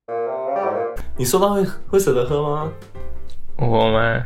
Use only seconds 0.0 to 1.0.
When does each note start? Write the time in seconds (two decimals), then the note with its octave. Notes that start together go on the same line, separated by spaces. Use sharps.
0.08 A#2
0.27 C3
0.46 C#3
0.55 G3
0.65 G#2
0.74 A#2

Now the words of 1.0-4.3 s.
你收到会会舍得喝吗？我吗？